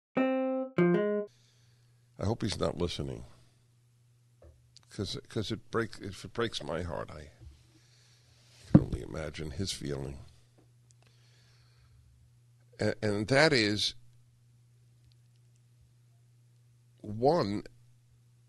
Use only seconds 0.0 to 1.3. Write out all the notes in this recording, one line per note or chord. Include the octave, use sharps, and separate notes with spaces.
C4
F3
G#3